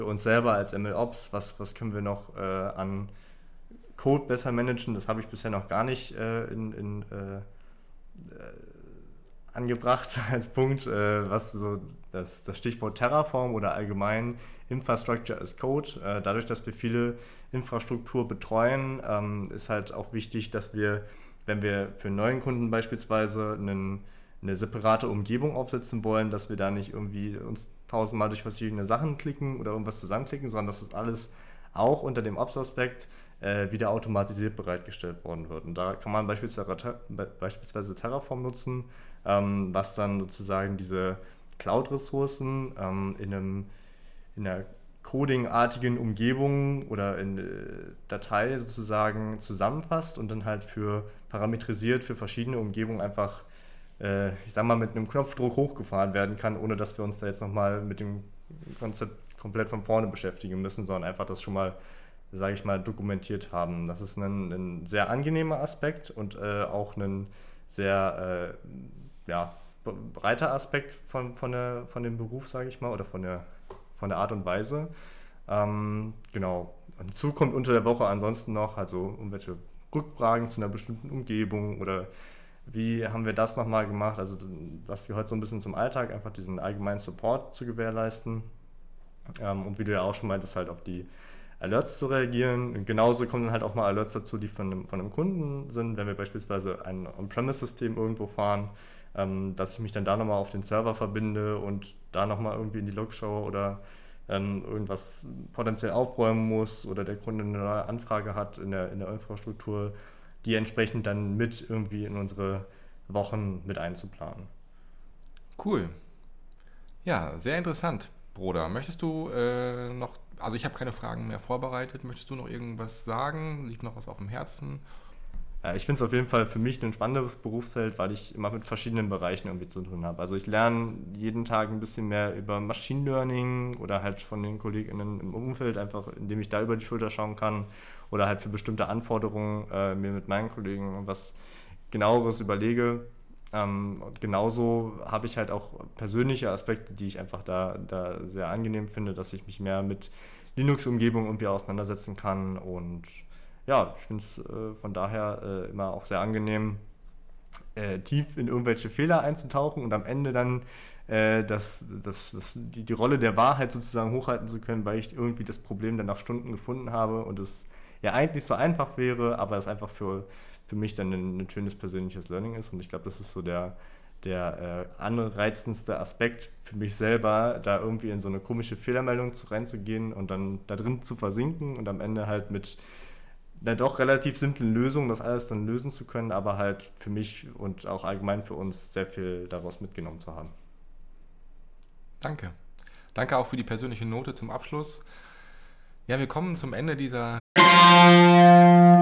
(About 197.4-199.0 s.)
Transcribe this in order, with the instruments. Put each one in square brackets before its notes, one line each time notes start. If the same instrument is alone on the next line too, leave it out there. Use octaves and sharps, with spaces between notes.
[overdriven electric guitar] F3 C6